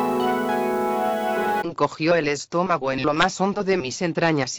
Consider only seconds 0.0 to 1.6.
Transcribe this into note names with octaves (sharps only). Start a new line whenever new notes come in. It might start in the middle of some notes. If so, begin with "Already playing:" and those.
Already playing: A2 E3 G#3 B3 F#4 E5
F#5
G#5
F#2 C#3 G#3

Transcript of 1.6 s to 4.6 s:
encogió el estómago en lo más hondo de mis entrañas